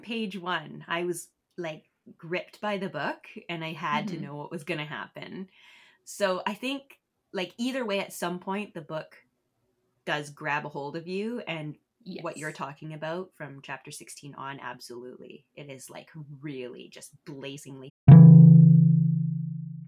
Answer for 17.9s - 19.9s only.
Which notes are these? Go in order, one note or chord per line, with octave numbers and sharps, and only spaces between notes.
C#3 E3